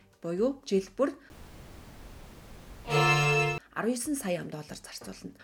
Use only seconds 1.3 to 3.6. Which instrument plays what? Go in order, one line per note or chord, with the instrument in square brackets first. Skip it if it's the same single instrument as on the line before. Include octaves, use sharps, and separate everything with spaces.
[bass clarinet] D3 [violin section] A#3 F4 E6